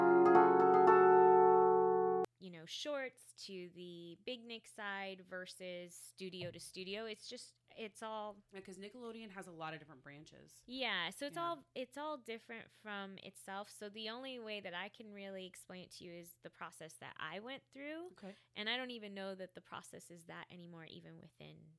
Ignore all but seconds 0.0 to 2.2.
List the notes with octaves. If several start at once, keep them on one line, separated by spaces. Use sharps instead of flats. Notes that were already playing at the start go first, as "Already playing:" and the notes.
Already playing: C#3 F#3 F4 G#4
G#4
F#4 A4
A4
G#4
F#4 A4